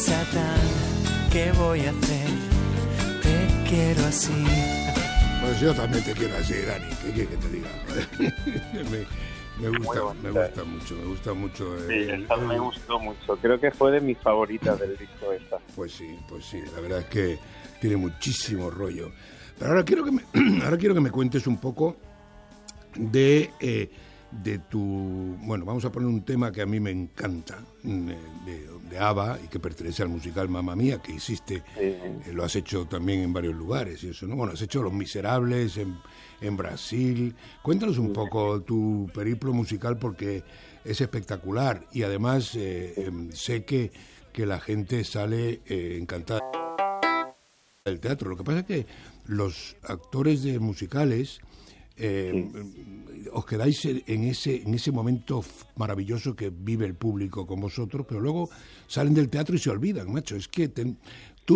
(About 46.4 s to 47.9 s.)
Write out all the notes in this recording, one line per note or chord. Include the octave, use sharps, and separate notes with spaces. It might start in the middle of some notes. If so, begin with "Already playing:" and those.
Already playing: C3
E3
G3
C3 E4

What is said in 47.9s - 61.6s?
del teatro. Lo que pasa es que los actores de musicales eh, os quedáis en ese en ese momento maravilloso que vive el público con vosotros, pero luego salen del teatro y se olvidan, macho. Es que tú